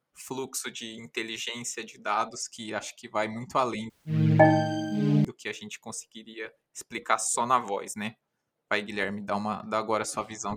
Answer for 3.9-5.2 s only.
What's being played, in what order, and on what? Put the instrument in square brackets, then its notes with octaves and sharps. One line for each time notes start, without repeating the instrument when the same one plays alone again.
[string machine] A2 D#3
[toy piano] D#4 D#5 G5 [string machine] G6
[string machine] D3 G#3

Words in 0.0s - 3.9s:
fluxo de inteligência de dados que acho que vai muito além